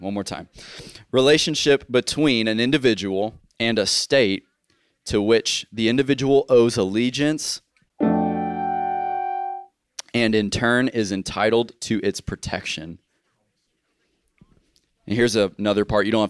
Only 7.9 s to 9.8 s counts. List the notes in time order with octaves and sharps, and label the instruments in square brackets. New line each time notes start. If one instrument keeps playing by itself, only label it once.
[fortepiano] F2 A3 D4 [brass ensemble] F#4 F#5 G5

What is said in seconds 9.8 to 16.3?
and in turn is entitled to its protection. And here's another part, you don't have